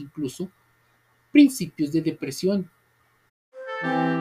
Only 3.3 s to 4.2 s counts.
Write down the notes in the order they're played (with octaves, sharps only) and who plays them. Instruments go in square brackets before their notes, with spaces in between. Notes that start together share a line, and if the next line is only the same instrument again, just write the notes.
[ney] C5
[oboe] A4
[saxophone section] E3 [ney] C4 [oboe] G4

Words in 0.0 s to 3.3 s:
incluso principios de depresión.